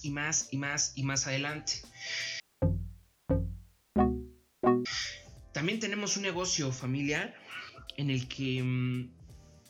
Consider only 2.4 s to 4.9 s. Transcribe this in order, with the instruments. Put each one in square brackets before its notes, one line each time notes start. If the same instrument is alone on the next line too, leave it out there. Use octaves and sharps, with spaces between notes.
[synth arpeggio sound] G#1 F#2 F3
G#1 F#2 F3
C#2 B2 G#3 B3 F#4
B2 G#3 B3 F#4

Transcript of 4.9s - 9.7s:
También tenemos un negocio familiar en el que mm,